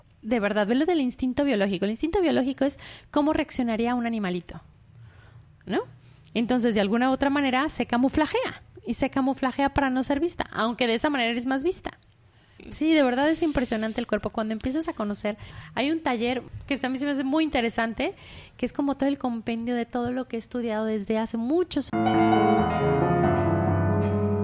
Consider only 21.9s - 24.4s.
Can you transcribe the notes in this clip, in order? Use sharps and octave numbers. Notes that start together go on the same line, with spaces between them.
A2 F5
F#5
A2 F5
G#3 F#5
F5
E2 F#5
D#5 F5
C#3
F3
G2 E5 F#5
E3
G2
G#3
G#3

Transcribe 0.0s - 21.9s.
de verdad, velo del instinto biológico. El instinto biológico es cómo reaccionaría un animalito, ¿no? Entonces, de alguna u otra manera, se camuflajea y se camuflajea para no ser vista, aunque de esa manera eres más vista. Sí, de verdad es impresionante el cuerpo. Cuando empiezas a conocer, hay un taller que a mí se me hace muy interesante, que es como todo el compendio de todo lo que he estudiado desde hace muchos